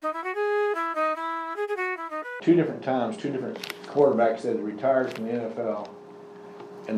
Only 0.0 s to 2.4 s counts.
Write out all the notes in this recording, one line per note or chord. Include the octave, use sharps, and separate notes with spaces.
D#4
E4
F#4
G#4
E4
D#4
E4
G#4
G#4
F#4
E4
D#4
B4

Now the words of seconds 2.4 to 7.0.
two different times, two different quarterbacks that had retired from the NFL, and